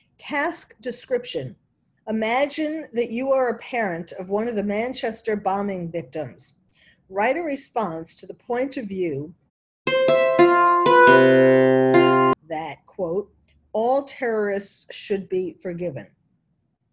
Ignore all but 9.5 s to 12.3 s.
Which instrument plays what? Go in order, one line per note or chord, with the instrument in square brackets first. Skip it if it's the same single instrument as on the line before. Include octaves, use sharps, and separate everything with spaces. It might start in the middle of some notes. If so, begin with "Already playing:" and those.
[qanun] C5
E5
F4
B4
C3
F4